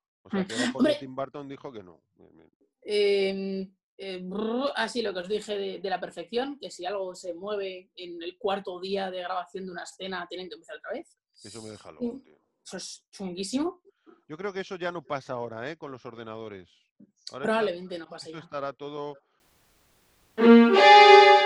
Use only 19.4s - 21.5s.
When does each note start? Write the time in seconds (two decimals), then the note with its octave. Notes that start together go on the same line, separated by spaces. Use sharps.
20.42 A#3
20.75 G4 G#4 D5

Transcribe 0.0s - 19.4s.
O sea, que. Tim Burton dijo que no. Eh, eh, así lo que os dije de, de la perfección, que si algo se mueve en el cuarto día de grabación de una escena, tienen que empezar otra vez. Eso me deja loco, tío. Eso es chunguísimo. Yo creo que eso ya no pasa ahora, ¿eh? Con los ordenadores. Ahora está- Probablemente no pase Eso ya. estará todo